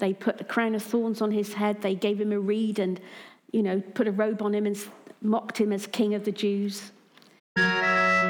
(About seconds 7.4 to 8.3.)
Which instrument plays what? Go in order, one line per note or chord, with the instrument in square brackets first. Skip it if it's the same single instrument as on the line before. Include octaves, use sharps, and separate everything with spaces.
[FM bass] F#3 [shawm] A#4 [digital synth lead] G#6
[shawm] E5